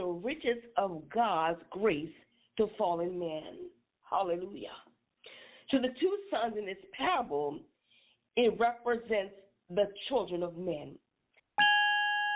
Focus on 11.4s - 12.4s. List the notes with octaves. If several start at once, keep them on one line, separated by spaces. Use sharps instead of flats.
G#5 G#6 F7 G7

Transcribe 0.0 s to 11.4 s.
riches of God's grace to fallen man. Hallelujah. So the two sons in this parable, it represents the children of men.